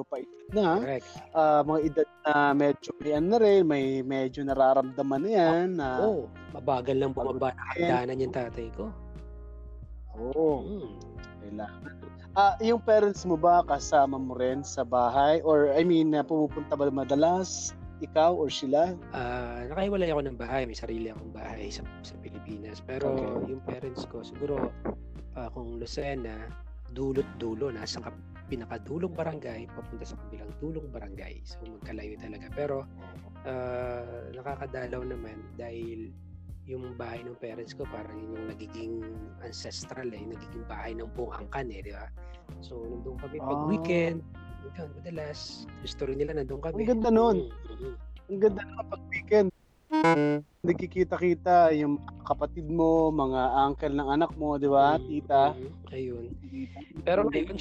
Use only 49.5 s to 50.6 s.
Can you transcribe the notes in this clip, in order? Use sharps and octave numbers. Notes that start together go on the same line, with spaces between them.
D#4
E3
D3